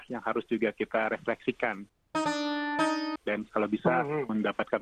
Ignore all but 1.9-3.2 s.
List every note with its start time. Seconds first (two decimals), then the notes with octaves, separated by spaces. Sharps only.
2.15 D#4
2.26 D4
2.79 D#4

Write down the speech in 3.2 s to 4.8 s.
dan kalau bisa Mhm. mendapatkan